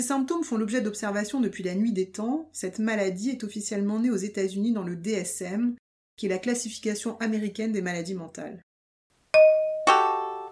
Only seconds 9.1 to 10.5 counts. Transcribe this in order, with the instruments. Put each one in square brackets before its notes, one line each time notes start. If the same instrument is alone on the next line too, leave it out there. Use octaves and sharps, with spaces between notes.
[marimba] D#5
[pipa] F#4 G4 A4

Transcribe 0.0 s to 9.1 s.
symptômes font l'objet d'observations depuis la nuit des temps, cette maladie est officiellement née aux États-Unis dans le DSM, qui est la classification américaine des maladies mentales.